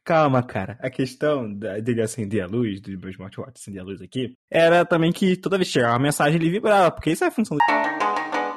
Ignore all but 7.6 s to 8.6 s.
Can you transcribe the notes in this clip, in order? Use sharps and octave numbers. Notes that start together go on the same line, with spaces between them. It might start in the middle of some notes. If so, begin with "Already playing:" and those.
Already playing: G#5 A#5
A3 D4
D#3
G#3 B3 D4
D#3
G#3 B3 D4